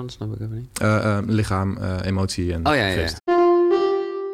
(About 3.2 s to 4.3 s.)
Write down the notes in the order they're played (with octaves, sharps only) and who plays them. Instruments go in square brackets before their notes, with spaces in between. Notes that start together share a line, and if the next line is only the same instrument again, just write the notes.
[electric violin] F4
G4